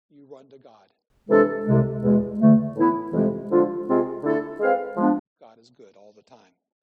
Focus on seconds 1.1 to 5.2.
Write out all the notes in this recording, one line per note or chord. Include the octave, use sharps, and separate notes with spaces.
C3 E3 G#3 D4 A4
C2 C3 G#3
E2 B2 G#3
E2 D3 A3
A2 E3 B3 E4 B4
F2 C3 E3 G#3
D3 F3 G#3 D4 F4
C3 G#3 C4 F4
D3 A3 E4 A4
G#3 C4 G#4 B4 F5
F3 G#3 B3 D4